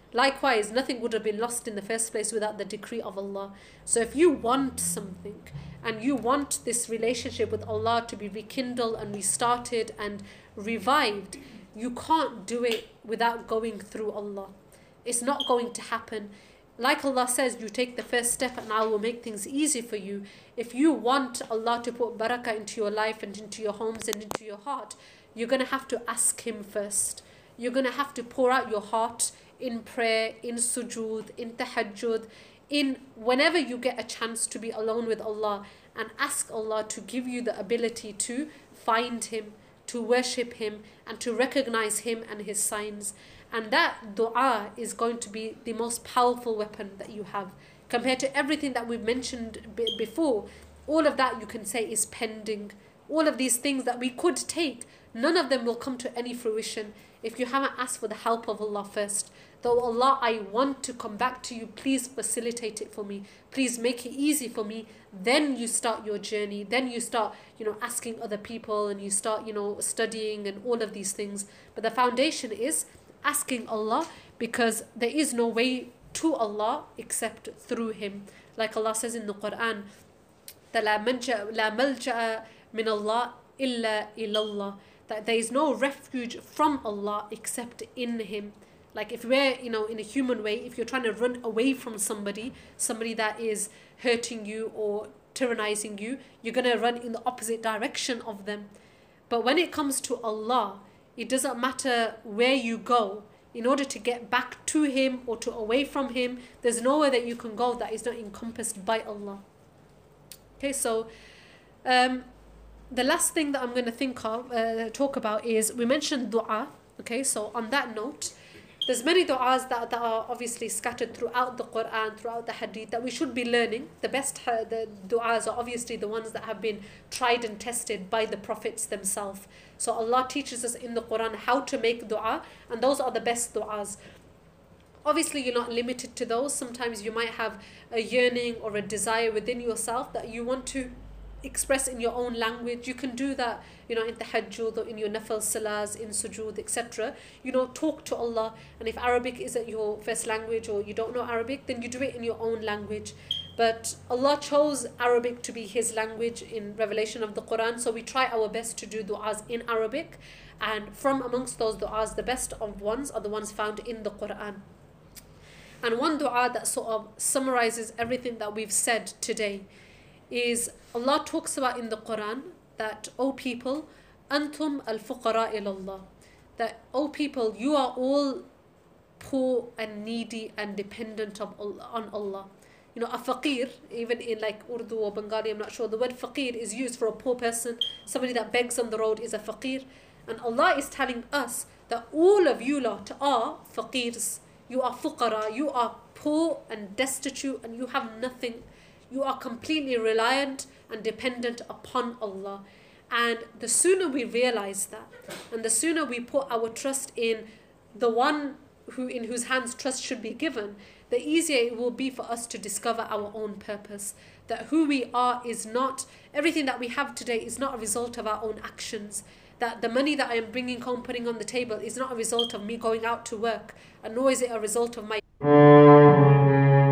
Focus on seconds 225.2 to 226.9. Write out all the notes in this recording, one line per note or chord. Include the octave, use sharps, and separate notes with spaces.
D3
C#3
C#3